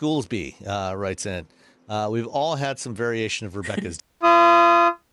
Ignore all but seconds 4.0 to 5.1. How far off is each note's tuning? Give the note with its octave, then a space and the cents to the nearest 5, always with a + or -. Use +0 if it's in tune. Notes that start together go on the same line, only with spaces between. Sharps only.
F4 -40 D#6 +0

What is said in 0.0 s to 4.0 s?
Goolsby uh, writes in. Uh, we've all had some variation of Rebecca's